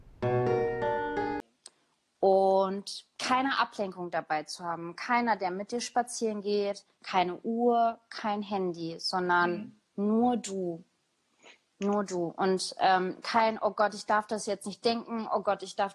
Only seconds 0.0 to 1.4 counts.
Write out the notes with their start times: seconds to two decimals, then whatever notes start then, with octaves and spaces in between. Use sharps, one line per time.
0.22 B2
0.46 A#4
0.82 D4
1.17 G#4